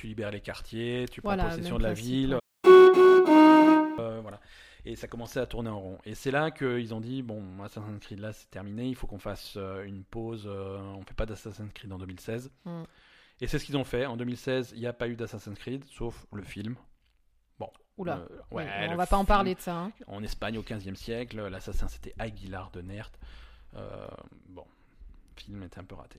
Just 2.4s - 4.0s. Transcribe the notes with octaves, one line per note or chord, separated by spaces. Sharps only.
F#4
F#4
D#4